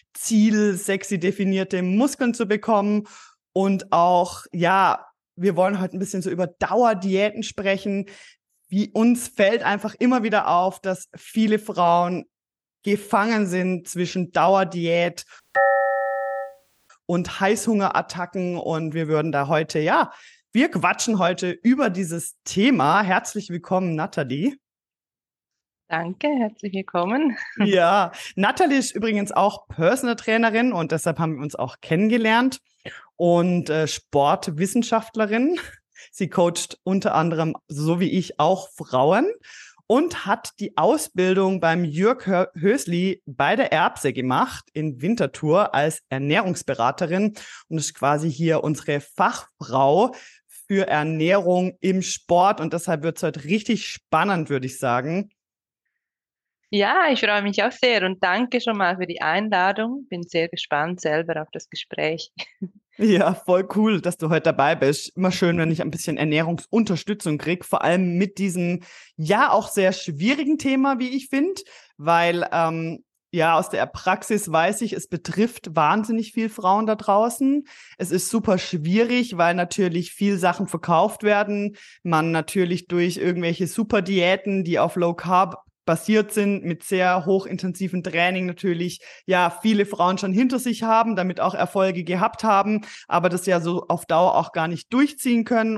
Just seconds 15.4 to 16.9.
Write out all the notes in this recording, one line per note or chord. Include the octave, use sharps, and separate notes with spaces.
C#5 G5 E6 A6 A#6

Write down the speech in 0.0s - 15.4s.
Ziel, sexy definierte Muskeln zu bekommen und auch, ja, wir wollen heute ein bisschen so über Dauerdiäten sprechen. Wie uns fällt einfach immer wieder auf, dass viele Frauen gefangen sind zwischen Dauerdiät